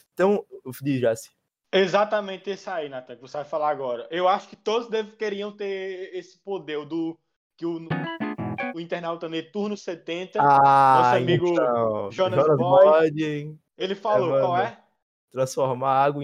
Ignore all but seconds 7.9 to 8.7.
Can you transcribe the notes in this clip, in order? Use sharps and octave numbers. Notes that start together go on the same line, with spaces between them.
D#3 F3 F#3 B3 C#4 D#4
E4 B5
A3 B3 D4 F4 G#4
E2 G#2 B2 E3
B3 B4 C#5 G5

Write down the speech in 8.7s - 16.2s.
o internauta Neturno 70, ah, nosso amigo então, Jonas, Jonas Boy, Boy, ele falou, é, qual é? Transformar água